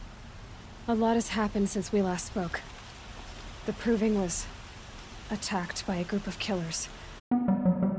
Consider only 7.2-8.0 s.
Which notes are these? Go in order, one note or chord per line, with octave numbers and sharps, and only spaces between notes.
B3
G3
F#3
G3